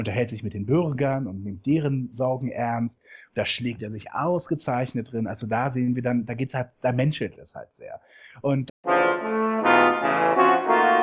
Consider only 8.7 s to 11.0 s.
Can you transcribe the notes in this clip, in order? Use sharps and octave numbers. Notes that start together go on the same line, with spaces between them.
D2 C#3 E3 F3
A3
G#2 B2 E3 B3 D#4 F4
A1 C#3 E3
F3 C4 C#4 F#4
A3 A#3 D#4 F4 F#4